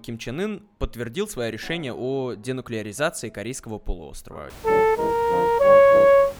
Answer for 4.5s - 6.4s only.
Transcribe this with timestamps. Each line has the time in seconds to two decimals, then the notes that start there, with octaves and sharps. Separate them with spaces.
4.65 A1 G2 D3 F#3 A4
4.96 A1 G#2 E3 G#3 A#4
5.28 F2 D3 F3
5.60 G2 D3 G3 C#5
5.91 G2 E3 A3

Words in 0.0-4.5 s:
Ким Чен Ын подтвердил свое решение о денуклеаризации Корейского полуострова.